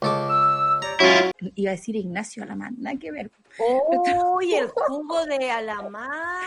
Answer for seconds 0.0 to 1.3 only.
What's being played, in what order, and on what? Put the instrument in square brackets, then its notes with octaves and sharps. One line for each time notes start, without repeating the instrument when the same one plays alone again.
[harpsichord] C#2 A4 D6
[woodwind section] E6
[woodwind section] G4 C#5 D5 [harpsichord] A#5
[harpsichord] F#3 [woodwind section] G#3 C#4 [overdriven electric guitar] E4 F4